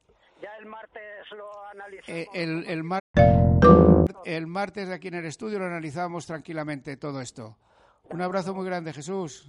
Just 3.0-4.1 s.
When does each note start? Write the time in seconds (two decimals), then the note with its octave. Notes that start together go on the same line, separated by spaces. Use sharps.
3.17 F1 A#2 D5 F5
3.62 G#1 E2 F3 G3 G#3 B4 D6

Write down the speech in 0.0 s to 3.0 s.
ya, el martes lo analizamos. Eh, el, el,